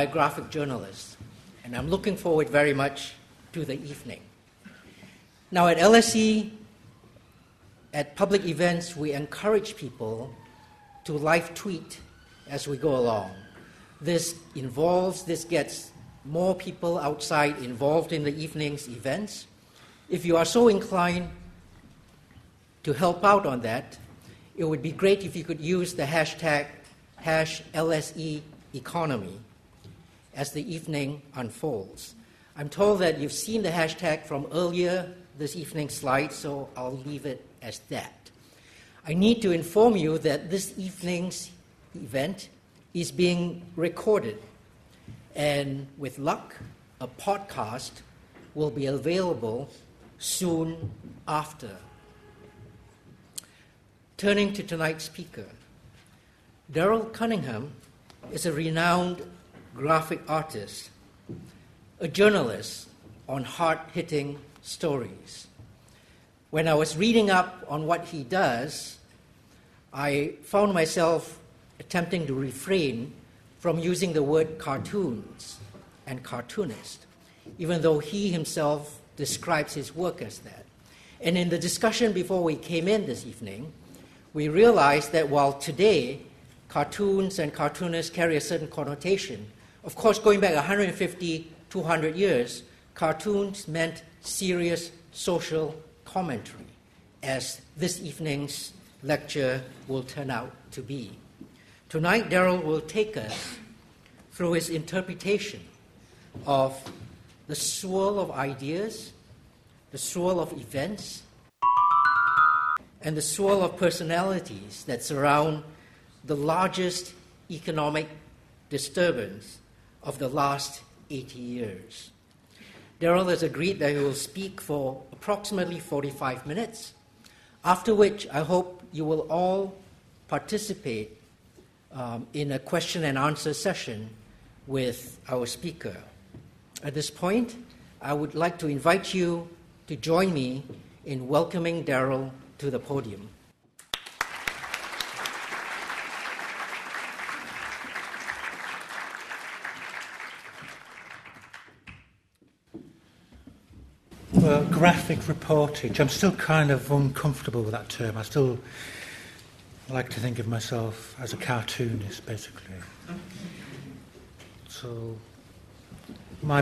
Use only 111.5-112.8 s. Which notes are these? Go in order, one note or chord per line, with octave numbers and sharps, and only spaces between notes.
B5 C#6
C6 D6
D6 E6
F#6
F6
E6
D#6 F6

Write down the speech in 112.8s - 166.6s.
and the swirl of personalities that surround the largest economic disturbance of the last 80 years. Darryl has agreed that he will speak for approximately 45 minutes, after which I hope you will all participate um, in a question and answer session with our speaker. At this point, I would like to invite you to join me in welcoming Darryl to the podium. Well, graphic reportage. I'm still kind of uncomfortable with that term. I still like to think of myself as a cartoonist, basically. So, my